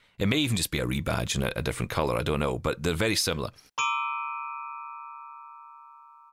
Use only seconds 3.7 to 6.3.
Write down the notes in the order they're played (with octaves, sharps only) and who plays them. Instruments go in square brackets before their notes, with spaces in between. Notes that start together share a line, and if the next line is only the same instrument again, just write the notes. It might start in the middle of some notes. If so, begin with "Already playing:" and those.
[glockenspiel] A#5 C6 D6 E6 D7 D#7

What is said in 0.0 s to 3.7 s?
It may even just be a rebadge in a, a different color. I don't know, but they're very similar.